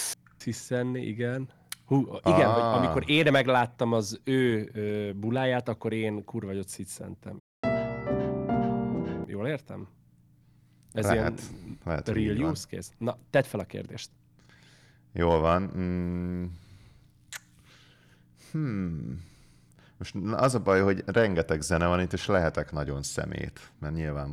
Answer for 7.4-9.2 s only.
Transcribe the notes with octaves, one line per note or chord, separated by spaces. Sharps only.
C2 A#2 G3 A#3 E5
D2 C3 G3 D5
C2 A#2 G3 A#3 F5
F2 E3 G3 A#3